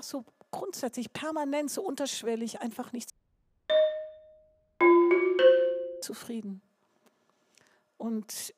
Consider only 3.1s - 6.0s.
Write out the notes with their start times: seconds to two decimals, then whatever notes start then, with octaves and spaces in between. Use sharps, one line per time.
3.70 D#5
4.81 F4
5.11 F#4
5.39 C5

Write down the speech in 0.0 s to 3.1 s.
so grundsätzlich permanent so unterschwellig einfach nicht